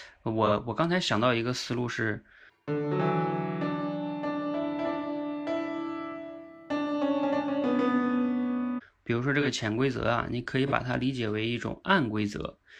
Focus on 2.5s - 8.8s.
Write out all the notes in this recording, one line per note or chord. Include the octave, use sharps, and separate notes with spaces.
D3
F#3
E3
D4
D4
E4
E4
D4
E4
D4
C#4
C#4
D4
C#4
B3
B3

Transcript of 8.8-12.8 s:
比如说这个潜规则啊，你可以把它理解为一种暗规则，